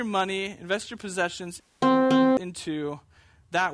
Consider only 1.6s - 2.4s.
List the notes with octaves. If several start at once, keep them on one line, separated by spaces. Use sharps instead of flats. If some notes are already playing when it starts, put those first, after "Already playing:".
C4
C4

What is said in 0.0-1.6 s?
money, invest your possessions